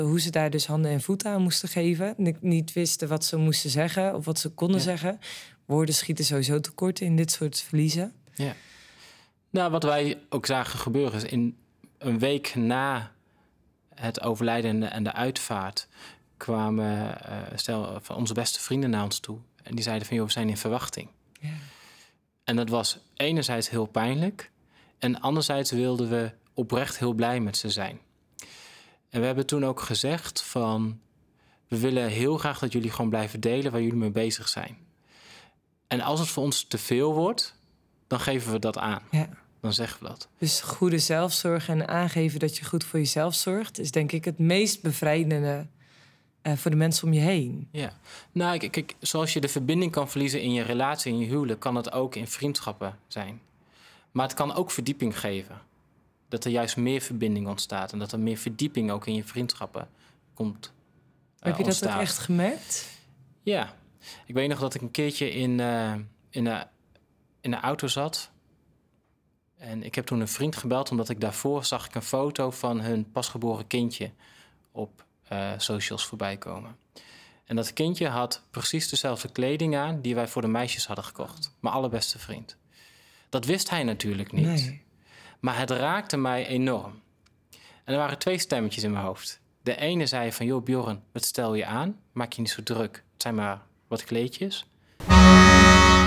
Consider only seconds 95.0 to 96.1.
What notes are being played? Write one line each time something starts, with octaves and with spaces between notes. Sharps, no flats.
C#2 F#2 F#3 G#3 C#4 D#5